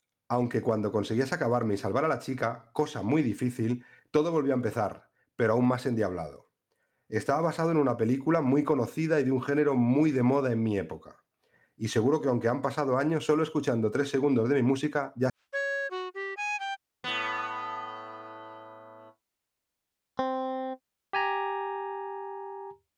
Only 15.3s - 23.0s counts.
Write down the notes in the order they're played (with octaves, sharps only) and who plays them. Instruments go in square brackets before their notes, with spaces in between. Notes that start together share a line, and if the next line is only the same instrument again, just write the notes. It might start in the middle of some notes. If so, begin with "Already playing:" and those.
[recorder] C#5
F#4
G4
G#5
G5
[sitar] A2 B3
[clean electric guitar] C4
[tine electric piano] G4 G#5 A#5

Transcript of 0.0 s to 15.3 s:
aunque cuando conseguías acabarme y salvar a la chica, cosa muy difícil, todo volvió a empezar, pero aún más endiablado. Estaba basado en una película muy conocida y de un género muy de moda en mi época. Y seguro que aunque han pasado años, solo escuchando tres segundos de mi música, ya